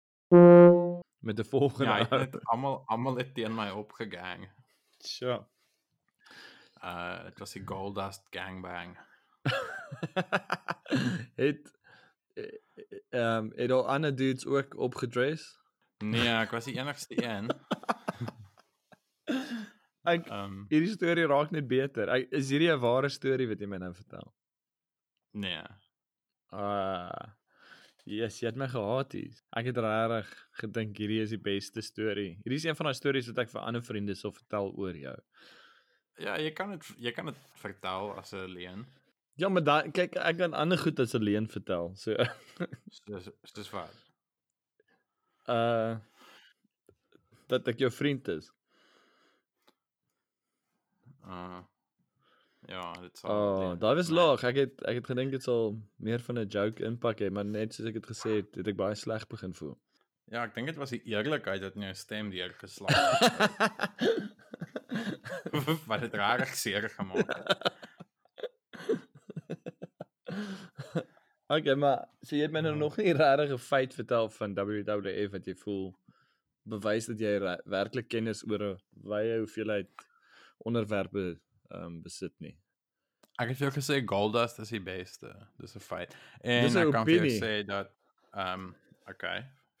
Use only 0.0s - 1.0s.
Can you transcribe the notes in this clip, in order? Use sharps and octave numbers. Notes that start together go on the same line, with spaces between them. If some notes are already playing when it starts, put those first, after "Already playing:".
F3